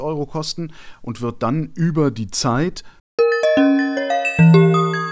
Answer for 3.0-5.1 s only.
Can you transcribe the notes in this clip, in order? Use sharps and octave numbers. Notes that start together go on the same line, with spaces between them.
A#4
A6
D#5
C#4
A6
C#5
F5
E7
E3
G4
D#6
G#6